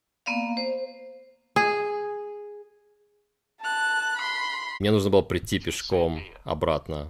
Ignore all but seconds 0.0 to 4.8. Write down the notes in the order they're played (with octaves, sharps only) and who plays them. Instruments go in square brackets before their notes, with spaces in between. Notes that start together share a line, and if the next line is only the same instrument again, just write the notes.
[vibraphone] A#3 B3 D5 F5
C5
[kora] G#4
[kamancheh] A5 F#6
B5 C6